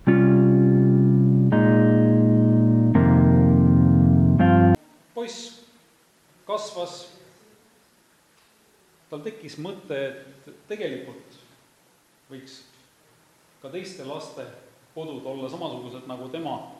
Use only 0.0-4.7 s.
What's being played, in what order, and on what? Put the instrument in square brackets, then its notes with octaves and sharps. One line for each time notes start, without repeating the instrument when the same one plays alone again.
[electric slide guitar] C3 G3 C#4 F4
A#2 G#3 D#4
F2 C3 D#3 A#3
G2 F3 C4 F4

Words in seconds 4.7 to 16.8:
poiss kasvas, tal tekkis mõte, et tegelikult võiks ka teiste laste kodud olla samasugused nagu tema